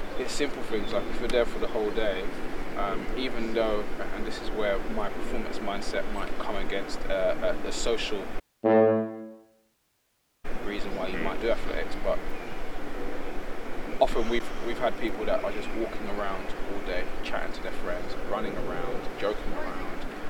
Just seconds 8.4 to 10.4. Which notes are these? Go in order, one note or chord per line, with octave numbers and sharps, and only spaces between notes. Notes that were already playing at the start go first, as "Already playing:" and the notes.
A2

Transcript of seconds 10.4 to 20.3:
reason why you might do athletics, but often we've we've had people that are just walking around all day, chatting to their friends, running around, joking around,